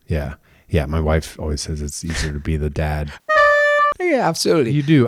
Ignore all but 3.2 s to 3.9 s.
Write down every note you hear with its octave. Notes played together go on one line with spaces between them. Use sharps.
D#5
D5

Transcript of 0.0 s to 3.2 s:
Yeah. Yeah. My wife always says it's easier to be the dad.